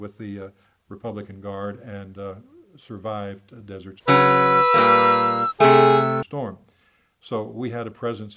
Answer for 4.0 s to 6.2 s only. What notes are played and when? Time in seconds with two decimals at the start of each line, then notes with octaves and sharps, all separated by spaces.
4.08 C#3 F#3 C#4 B4 E6
4.74 A#2 G3 A#3
5.60 C3 A3 G#4 E6